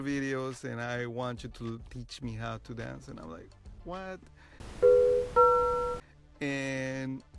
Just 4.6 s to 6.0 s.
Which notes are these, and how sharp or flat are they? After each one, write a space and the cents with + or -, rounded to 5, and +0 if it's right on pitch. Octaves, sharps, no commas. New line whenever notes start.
G#4 -15 B4 +0
B4 -15 A#5 +10 E6 +45